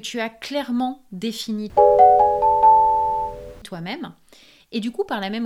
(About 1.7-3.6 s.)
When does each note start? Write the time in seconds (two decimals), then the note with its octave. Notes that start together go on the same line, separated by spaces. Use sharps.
1.77 G#4 B4 D5 G#5
1.99 F#5
2.19 G#5
2.42 A5
2.63 A5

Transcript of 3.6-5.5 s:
toi-même et du coup par la même